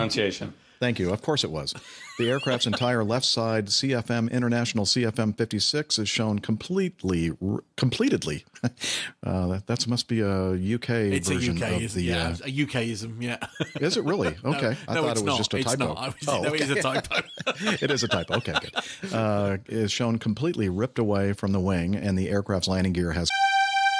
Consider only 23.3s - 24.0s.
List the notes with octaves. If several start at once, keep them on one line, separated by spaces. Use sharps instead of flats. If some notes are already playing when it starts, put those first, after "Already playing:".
Already playing: G5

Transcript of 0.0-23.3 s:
pronunciation. Thank you. Of course it was. The aircraft's entire left side CFM International CFM 56 is shown completely, completedly. Uh, that that's must be a UK it's version a UK, of the. Yeah, uh, a UKism, yeah. Is it really? Okay. no, I no, thought it was not. just a it's typo. Not. oh, no, it is a typo. it is a typo. Okay, good. Uh, is shown completely ripped away from the wing, and the aircraft's landing gear has